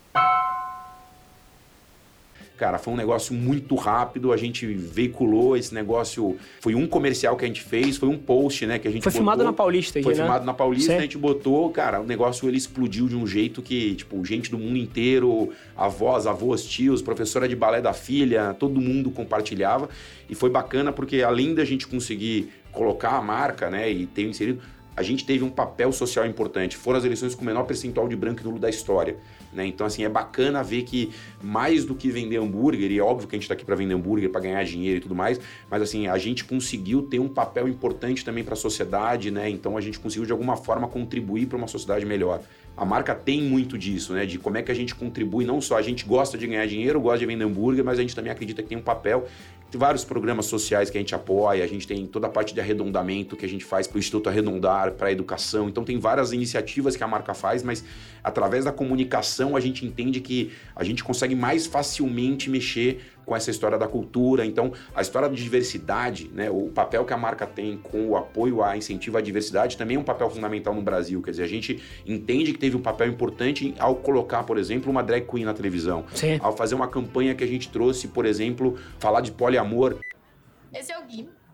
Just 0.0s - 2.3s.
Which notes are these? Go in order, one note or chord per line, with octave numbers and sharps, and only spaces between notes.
F#5 C6 E6 C#7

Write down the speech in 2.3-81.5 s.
Cara, foi um negócio muito rápido, a gente veiculou esse negócio. Foi um comercial que a gente fez, foi um post, né? Que a gente Foi botou, filmado na Paulista, Foi né? filmado na Paulista, Sim. a gente botou, cara, o negócio ele explodiu de um jeito que, tipo, gente do mundo inteiro, avós, avós, tios, professora de balé da filha, todo mundo compartilhava. E foi bacana porque além da gente conseguir colocar a marca, né, e ter inserido, a gente teve um papel social importante. Foram as eleições com o menor percentual de branco e nulo da história. Né? Então, assim, é bacana ver que mais do que vender hambúrguer, e é óbvio que a gente está aqui para vender hambúrguer, para ganhar dinheiro e tudo mais, mas assim, a gente conseguiu ter um papel importante também para a sociedade, né? Então a gente conseguiu de alguma forma contribuir para uma sociedade melhor. A marca tem muito disso, né? De como é que a gente contribui, não só a gente gosta de ganhar dinheiro, gosta de vender hambúrguer, mas a gente também acredita que tem um papel tem vários programas sociais que a gente apoia, a gente tem toda a parte de arredondamento que a gente faz para o Instituto Arredondar, para a educação. Então tem várias iniciativas que a marca faz, mas através da comunicação a gente entende que a gente consegue mais facilmente mexer com essa história da cultura. Então, a história de diversidade, né, o papel que a marca tem com o apoio à incentivo à diversidade também é um papel fundamental no Brasil. Quer dizer, a gente entende que teve um papel importante ao colocar, por exemplo, uma drag queen na televisão. Sim. Ao fazer uma campanha que a gente trouxe, por exemplo, falar de poliamor. Esse é o Gui.